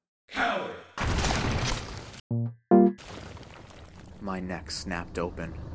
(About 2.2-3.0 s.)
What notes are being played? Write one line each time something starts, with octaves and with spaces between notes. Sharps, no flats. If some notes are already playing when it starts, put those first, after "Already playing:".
A#2
G3 A#3 F4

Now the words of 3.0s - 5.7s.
My neck snapped open.